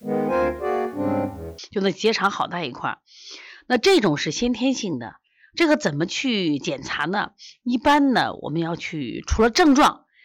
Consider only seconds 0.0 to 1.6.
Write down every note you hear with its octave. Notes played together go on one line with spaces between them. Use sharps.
D#3 G#3 B3
D2 C4 F4 A#4 C5 G#5
A#3 F#4 G#4 D5
G#2 C#3 G3 C4 D4
E2